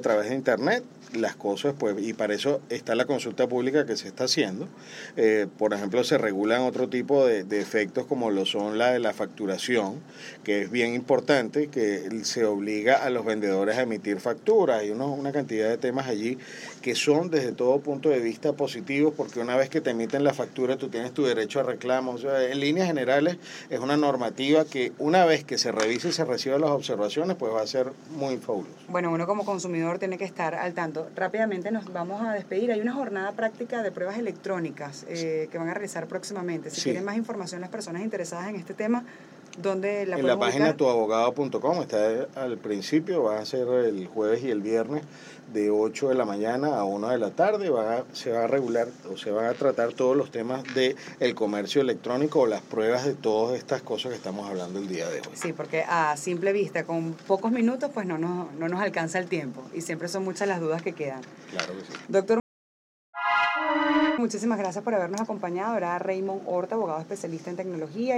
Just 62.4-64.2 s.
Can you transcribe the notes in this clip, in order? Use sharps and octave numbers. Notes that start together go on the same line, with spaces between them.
F5 G#5 B5 C6 D#6 F6
D4 D#4 B5